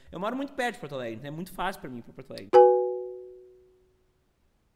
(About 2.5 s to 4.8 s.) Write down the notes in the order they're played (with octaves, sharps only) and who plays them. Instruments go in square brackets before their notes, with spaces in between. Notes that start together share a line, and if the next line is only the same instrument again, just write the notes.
[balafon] F#4 B4 G#5